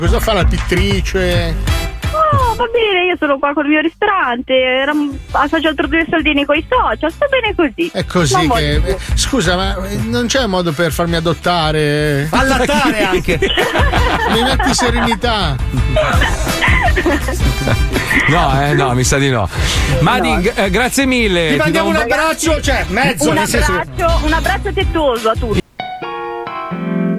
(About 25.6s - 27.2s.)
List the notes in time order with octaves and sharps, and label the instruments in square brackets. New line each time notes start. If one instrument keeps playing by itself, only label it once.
[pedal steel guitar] F#5
F4 A#4 G#5 A#5 C#6
E4 F#4 G5 C6 E6
F3 G3 A3 C4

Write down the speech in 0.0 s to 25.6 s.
Cosa fa la pittrice? No, va bene, io sono qua col mio ristorante, era- faccio altro due soldini con i social, sta bene così. È così Non che. voglio- Scusa, ma non c'è modo per farmi adottare? Allattare anche. Mi metti serenità. No, eh, no, mi sa di no. Madi, g- eh, grazie mille. Ti mandiamo un un- abbraccio, cioè mezzo, Un abbraccio, un abbraccio tettoso a tutti.